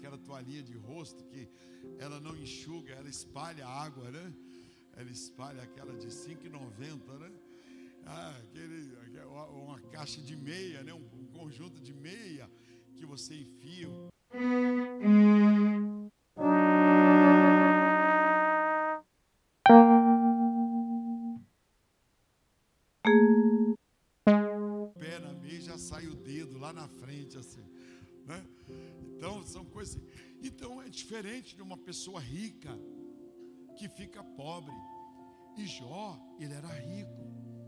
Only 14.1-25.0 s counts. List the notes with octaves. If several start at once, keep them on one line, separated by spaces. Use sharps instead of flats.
B3
G#3
F#3 D4 D#4
A#3 G5
A3 A#3 G#4
G#3